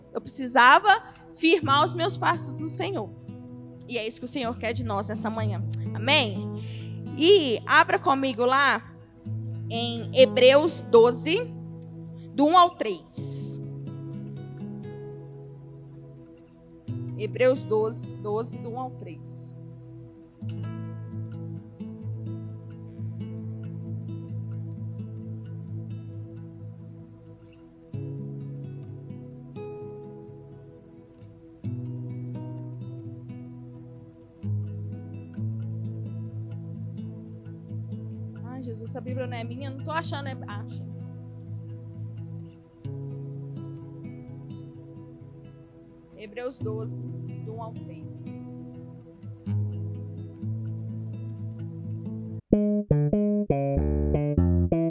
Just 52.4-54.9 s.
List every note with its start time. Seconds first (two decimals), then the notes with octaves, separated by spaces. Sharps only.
52.52 G#3
52.91 D3
53.13 G#3
53.50 C#3
53.77 D2
54.14 D3
54.37 F2
54.72 E3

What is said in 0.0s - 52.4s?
Eu precisava firmar os meus passos no Senhor. E é isso que o Senhor quer de nós nessa manhã. Amém? E abra comigo lá em Hebreus 12, do 1 ao 3. Hebreus 12, 12, do 1 ao 3. Ai, Jesus, essa Bíblia não é minha, não estou achando, é... Acha. Hebreus 12, do 1 ao 3.